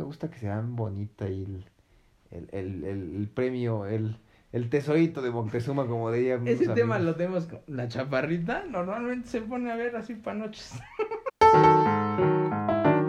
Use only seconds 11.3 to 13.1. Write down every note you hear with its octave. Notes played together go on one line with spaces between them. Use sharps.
A4
D#3 F#3
A4
G#2
D#3 F#3
G#2
E4
D#3 F#3 D4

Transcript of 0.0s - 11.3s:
gusta que se vean bonita y el, el, el, el, el premio, el, el tesorito de Montezuma, como diría. Ese tema amigos. lo tenemos con la chaparrita, normalmente se pone a ver así pa' noches.